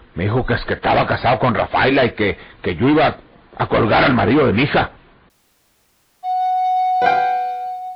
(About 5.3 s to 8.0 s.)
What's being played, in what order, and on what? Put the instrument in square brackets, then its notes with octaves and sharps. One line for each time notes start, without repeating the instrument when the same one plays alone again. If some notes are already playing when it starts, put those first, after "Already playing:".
[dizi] F#5
[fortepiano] B4 F5 G5